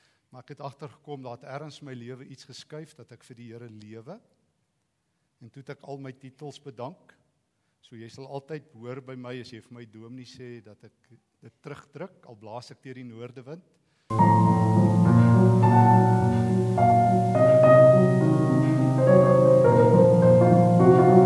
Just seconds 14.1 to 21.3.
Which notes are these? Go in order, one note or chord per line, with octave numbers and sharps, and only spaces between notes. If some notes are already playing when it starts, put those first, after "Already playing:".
Already playing: A2 C6
F3 A#5
A2
F3
A#2
F#3
A#2 A5
F#5
A5
F#3
A#2
F#3
A#2 F5
F#3
C3 D#5
C3 D#5
F#3
D#3
C3
C3
C5
F#3 C#5
C#5
C5
D#3
C5
A#2 A#4
C5
A#4
F3 C5
A#2 C5
F4
F3
C3 F#4
F4
F#3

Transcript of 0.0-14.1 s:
Maar ek het agtergekom dat erns my lewe iets geskuif dat ek vir die Here lewe. En toe het ek al my titels bedank So jy sal altyd hoor by my as jy vir my dominee sê dat ek dit terugdruk al blaas ek deur die noorde wind.